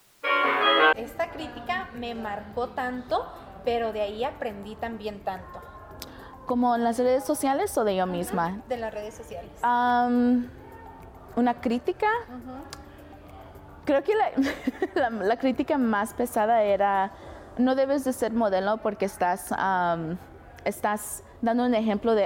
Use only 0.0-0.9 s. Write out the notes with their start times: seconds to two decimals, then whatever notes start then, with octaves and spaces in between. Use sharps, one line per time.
0.24 D4 F4 F#4 A#4 B4 C#5
0.42 F#2 C#3 B3
0.61 A2 E3 C#4 G#4 E5
0.78 D#3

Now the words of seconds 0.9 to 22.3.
Esta crítica me marcó tanto, pero de ahí aprendí también tanto. ¿Como en las redes sociales o de yo misma? De las redes sociales. Um, ¿Una crítica? Creo que la, la, la crítica más pesada era no debes de ser modelo porque estás, estás dando un ejemplo de